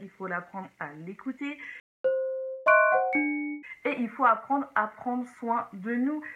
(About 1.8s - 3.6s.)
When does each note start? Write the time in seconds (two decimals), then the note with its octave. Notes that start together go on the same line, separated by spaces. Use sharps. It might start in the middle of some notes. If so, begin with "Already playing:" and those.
2.04 C5
2.66 D#5 E5 C6 C#6 F#6 D7
2.92 C5 F#5
3.13 D4 C#7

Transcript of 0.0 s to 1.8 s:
Il faut l'apprendre à l'écouter.